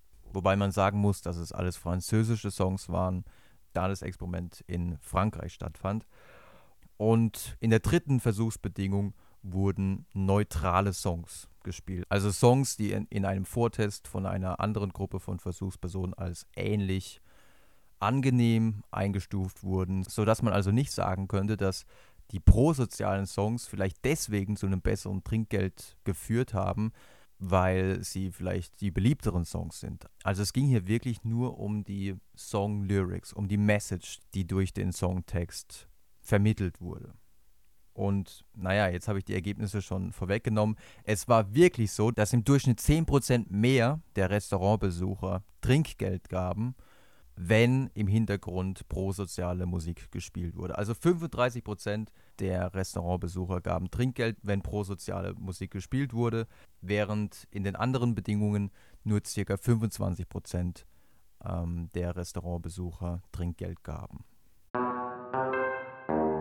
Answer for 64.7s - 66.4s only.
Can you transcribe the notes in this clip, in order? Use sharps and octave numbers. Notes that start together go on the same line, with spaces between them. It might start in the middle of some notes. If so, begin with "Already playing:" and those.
B2
C3
C5
D#2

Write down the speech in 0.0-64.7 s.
Wobei man sagen muss, dass es alles französische Songs waren, da das Experiment in Frankreich stattfand. Und in der dritten Versuchsbedingung wurden neutrale Songs gespielt. Also Songs, die in, in einem Vortest von einer anderen Gruppe von Versuchspersonen als ähnlich angenehm eingestuft wurden, sodass man also nicht sagen könnte, dass die prosozialen Songs vielleicht deswegen zu einem besseren Trinkgeld geführt haben, weil sie vielleicht die beliebteren Songs sind. Also es ging hier wirklich nur um die Song-Lyrics, um die Message, die durch den Songtext vermittelt wurde. Und naja, jetzt habe ich die Ergebnisse schon vorweggenommen. Es war wirklich so, dass im Durchschnitt 10% mehr der Restaurantbesucher Trinkgeld gaben wenn im Hintergrund prosoziale Musik gespielt wurde. Also 35 Prozent der Restaurantbesucher gaben Trinkgeld, wenn prosoziale Musik gespielt wurde, während in den anderen Bedingungen nur ca. 25 Prozent ähm, der Restaurantbesucher Trinkgeld gaben.